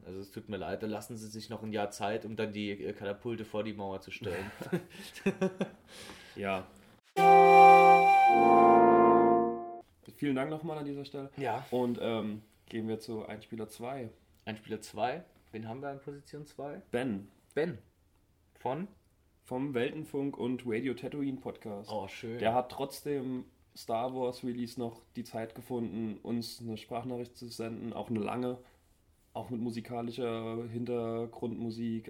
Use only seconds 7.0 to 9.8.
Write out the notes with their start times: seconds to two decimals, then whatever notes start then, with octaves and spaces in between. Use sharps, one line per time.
7.17 F3 G4 G5
8.28 A1 A#3 F4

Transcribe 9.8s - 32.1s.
Vielen Dank nochmal an dieser Stelle. ja. Und ähm, gehen wir zu Einspieler 2. Einspieler 2. Wen haben wir in Position 2? Ben Ben. Von? vom Weltenfunk und Radio Tatooine Podcast. Oh, schön. Der hat trotzdem Star Wars Release noch die Zeit gefunden, uns eine Sprachnachricht zu senden, auch eine lange, auch mit musikalischer Hintergrundmusik.